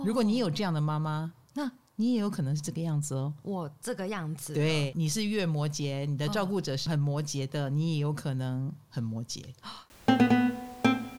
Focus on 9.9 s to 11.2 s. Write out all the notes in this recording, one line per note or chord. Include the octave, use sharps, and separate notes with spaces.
C4
B3
B3
C4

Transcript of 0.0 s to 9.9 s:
如果你有这样的妈妈，那你也有可能是这个样子哦。我这个样子，对，你是月摩羯，你的照顾者是很摩羯的，哦、你也有可能很摩羯。